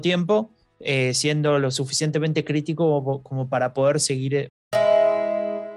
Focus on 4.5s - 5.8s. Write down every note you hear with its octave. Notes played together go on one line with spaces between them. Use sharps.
G#3 E4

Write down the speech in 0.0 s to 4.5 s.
tiempo, eh, siendo lo suficientemente crítico como, para poder seguir